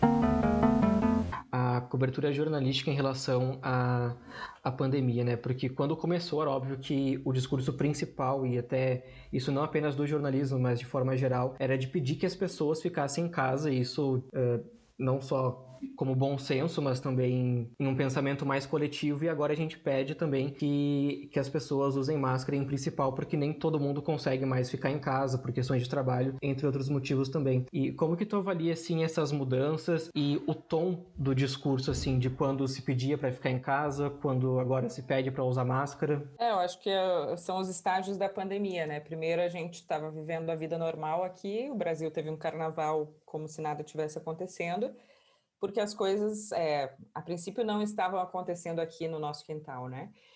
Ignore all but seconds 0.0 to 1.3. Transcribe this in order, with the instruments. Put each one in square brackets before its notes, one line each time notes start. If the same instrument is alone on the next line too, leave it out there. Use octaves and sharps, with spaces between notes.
[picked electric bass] D3 A#3 C4
D#2 A3 B3
D#2 G#3 A#3
C#3 A3 B3
F2 G3 A3
F2 A3 B3